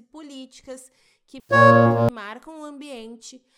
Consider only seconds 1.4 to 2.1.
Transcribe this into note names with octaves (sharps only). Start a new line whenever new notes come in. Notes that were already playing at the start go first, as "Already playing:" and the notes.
A#2 C#5
A#2